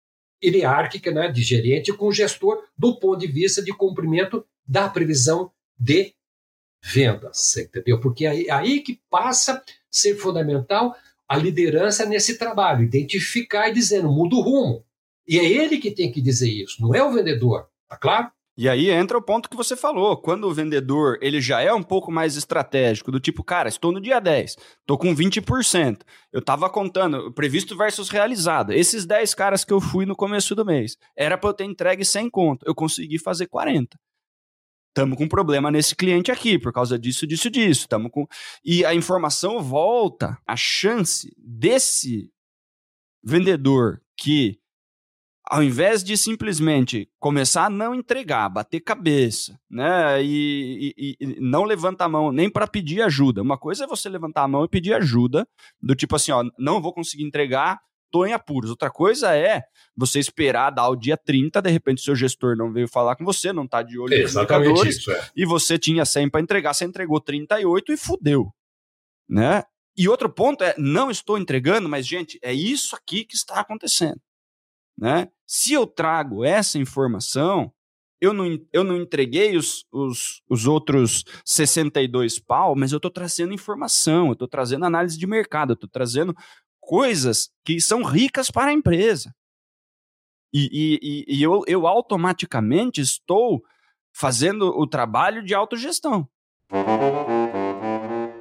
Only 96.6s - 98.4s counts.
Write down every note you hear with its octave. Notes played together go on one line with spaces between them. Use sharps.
G2
A2
C#3
D3
A#2
G2
A2
A2
A#2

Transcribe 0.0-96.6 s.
hierárquica né, de gerente com gestor do ponto de vista de cumprimento da previsão de vendas, entendeu? Porque é aí que passa a ser fundamental a liderança nesse trabalho, identificar e dizendo, muda o rumo. E é ele que tem que dizer isso, não é o vendedor, tá claro? E aí entra o ponto que você falou, quando o vendedor ele já é um pouco mais estratégico, do tipo, cara, estou no dia 10, estou com 20%, eu estava contando previsto versus realizado, esses 10 caras que eu fui no começo do mês, era para eu ter entregue 100 conto, eu consegui fazer 40. Estamos com problema nesse cliente aqui, por causa disso, disso, disso. Tamo com... E a informação volta, a chance desse vendedor que ao invés de simplesmente começar a não entregar, bater cabeça, né, e, e, e não levantar a mão nem para pedir ajuda. Uma coisa é você levantar a mão e pedir ajuda, do tipo assim, ó, não vou conseguir entregar, tô em apuros. Outra coisa é você esperar dar o dia 30, de repente seu gestor não veio falar com você, não tá de olho nos indicadores, isso, é. e você tinha 100 para entregar, você entregou 38 e fudeu, né? E outro ponto é, não estou entregando, mas gente, é isso aqui que está acontecendo, né? Se eu trago essa informação, eu não, eu não entreguei os, os, os outros 62 pau, mas eu estou trazendo informação, eu estou trazendo análise de mercado, eu estou trazendo coisas que são ricas para a empresa. E, e, e eu, eu automaticamente estou fazendo o trabalho de autogestão,